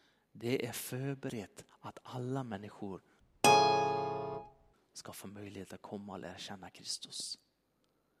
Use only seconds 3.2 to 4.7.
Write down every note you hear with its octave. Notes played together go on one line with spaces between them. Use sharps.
A2 C#3 F3 G#5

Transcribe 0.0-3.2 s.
det är förberett att alla människor